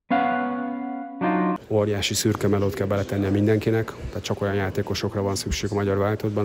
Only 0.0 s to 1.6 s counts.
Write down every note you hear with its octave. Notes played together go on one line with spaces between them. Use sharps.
B3 C#4 F5 F#5
F#3 D4 D#4 F4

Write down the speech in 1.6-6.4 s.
Óriási szürke melót kell beletenni mindenkinek, tehát csak olyan játékosokra van szükség a magyar váltottban,